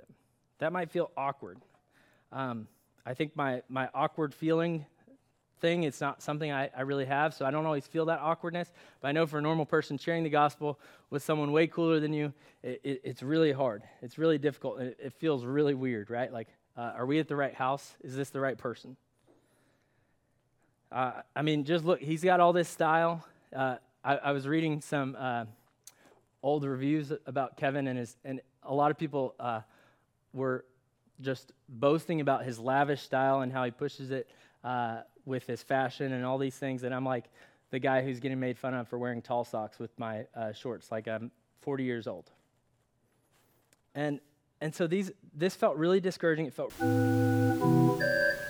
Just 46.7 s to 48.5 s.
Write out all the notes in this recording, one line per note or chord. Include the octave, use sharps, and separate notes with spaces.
A2 C4 B4
C3 E3 B3 E4
C#5 D5 G6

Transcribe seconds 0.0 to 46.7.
him. That might feel awkward. Um, I think my, my awkward feeling thing. It's not something I, I, really have, so I don't always feel that awkwardness. But I know for a normal person, sharing the gospel with someone way cooler than you, it, it, it's really hard. It's really difficult, it, it feels really weird, right? Like, uh, are we at the right house? Is this the right person? Uh, I mean, just look, he's got all this style. Uh, I, I, was reading some uh, old reviews about Kevin, and, his, and a lot of people uh, were just boasting about his lavish style and how he pushes it uh, with his fashion and all these things. And I'm like the guy who's getting made fun of for wearing tall socks with my uh, shorts, like I'm 40 years old. And, and so these, this felt really discouraging. It felt